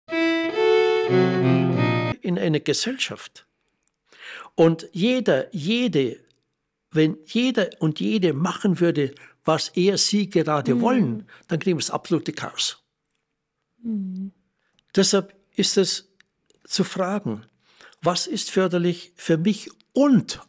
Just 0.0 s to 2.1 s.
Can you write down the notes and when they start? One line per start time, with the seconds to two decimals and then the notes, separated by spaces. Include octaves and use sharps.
0.10 E4
0.52 F#4 A4
1.09 C3 F#3 F#4
1.41 C3 F3
1.73 A#2 D4 D#4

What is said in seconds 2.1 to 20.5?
in eine Gesellschaft. Und jeder, jede, wenn jeder und jede machen würde, was er, sie gerade mhm. wollen, dann kriegen wir das absolute Chaos. Mhm. Deshalb ist es zu fragen, was ist förderlich für mich und